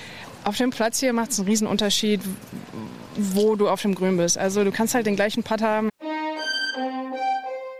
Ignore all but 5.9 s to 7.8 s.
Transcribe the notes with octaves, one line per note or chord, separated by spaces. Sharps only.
D#4
G6
C4
G5
C5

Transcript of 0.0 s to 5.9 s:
auf dem Platz hier macht es einen riesen Unterschied, wo du auf dem Grün bist. Also du kannst halt den gleichen Putt haben.